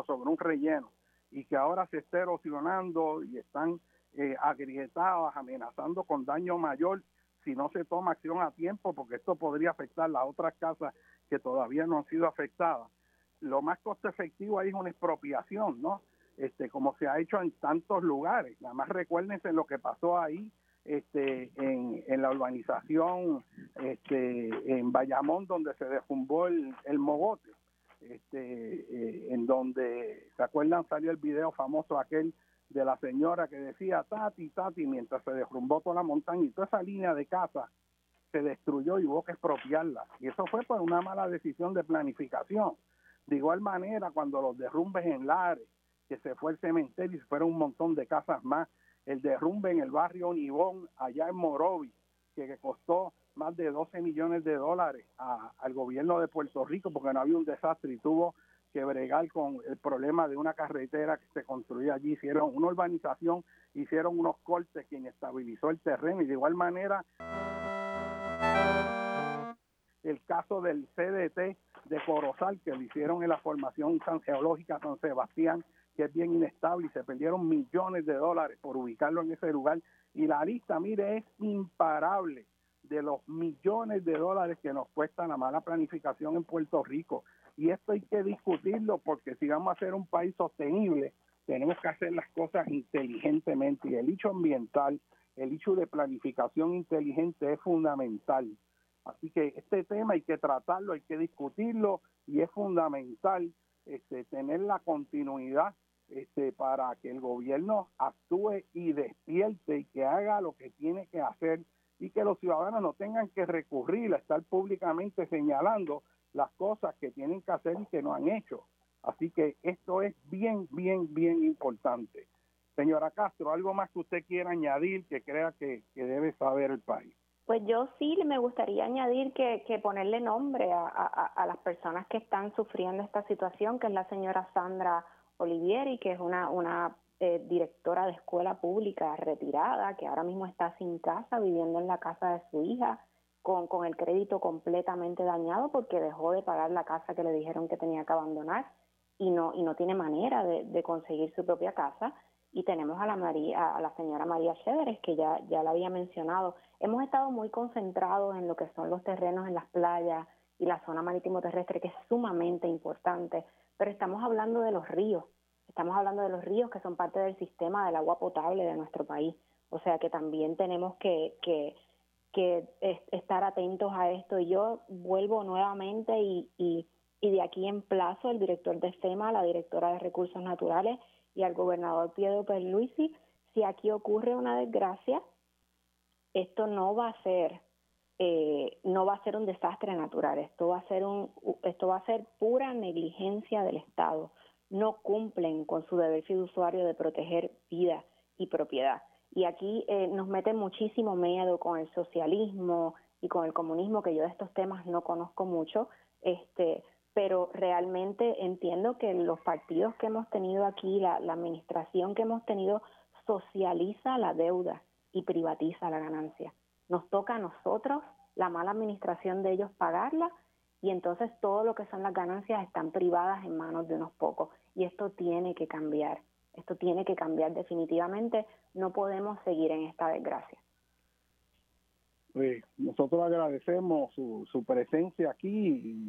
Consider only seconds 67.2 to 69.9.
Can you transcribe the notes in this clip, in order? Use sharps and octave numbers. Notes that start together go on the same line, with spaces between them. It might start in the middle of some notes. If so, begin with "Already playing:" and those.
Already playing: E2 E5
G3
G3
E2
E2
A5
G3 G5
A#3
D3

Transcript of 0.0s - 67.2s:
sobre un relleno y que ahora se está erosionando y están eh, agrietadas, amenazando con daño mayor si no se toma acción a tiempo, porque esto podría afectar las otras casas que todavía no han sido afectadas. Lo más costo efectivo ahí es una expropiación, ¿no? Este, como se ha hecho en tantos lugares. Nada más recuérdense lo que pasó ahí este, en, la urbanización este, en Bayamón, donde se derrumbó el, mogote, este, eh, en donde, ¿se acuerdan? Salió el video famoso aquel de la señora que decía Tati, Tati, mientras se derrumbó toda la montaña y toda esa línea de casa se destruyó y hubo que expropiarla. Y eso fue por una mala decisión de planificación. De igual manera, cuando los derrumbes en Lares, que se fue el cementerio y se fueron un montón de casas más, el derrumbe en el barrio Nibón, allá en Morovi, que costó más de 12 millones de dólares al gobierno de Puerto Rico porque no había un desastre y tuvo que bregar con el problema de una carretera que se construía allí. Hicieron una urbanización, hicieron unos cortes que inestabilizó el terreno y de igual manera